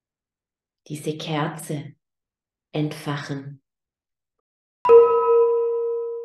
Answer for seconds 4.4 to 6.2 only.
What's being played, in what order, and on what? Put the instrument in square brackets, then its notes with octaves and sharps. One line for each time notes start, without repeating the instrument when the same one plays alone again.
[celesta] A#4 B5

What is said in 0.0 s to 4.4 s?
diese Kerze entfachen,